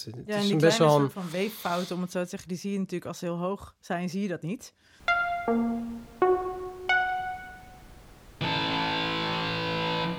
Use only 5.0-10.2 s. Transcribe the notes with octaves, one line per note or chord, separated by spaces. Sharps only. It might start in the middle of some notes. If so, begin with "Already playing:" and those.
F5
A#3
F#4
F#5
E3 A4